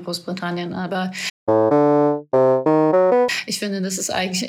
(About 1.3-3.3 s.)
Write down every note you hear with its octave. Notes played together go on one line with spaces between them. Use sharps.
A2
D3
C3
D#3
F#3
B3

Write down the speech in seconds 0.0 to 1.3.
Großbritannien. Aber